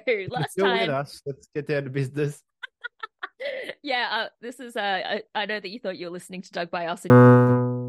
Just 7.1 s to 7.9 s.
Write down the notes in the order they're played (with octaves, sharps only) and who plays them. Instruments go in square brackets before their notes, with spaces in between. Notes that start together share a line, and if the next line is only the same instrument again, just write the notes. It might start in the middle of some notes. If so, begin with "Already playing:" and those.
Already playing: [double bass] B2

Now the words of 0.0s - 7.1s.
last Still with time us. Let's get down to business. yeah, uh, this is. Uh, I, I know that you thought you were listening to Dug By Us, a